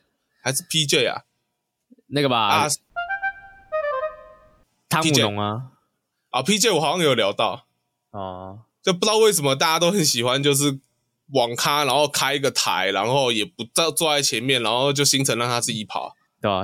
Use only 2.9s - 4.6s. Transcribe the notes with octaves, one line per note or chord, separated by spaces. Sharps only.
F5
G5
G5
D#5
D5
C5
D#5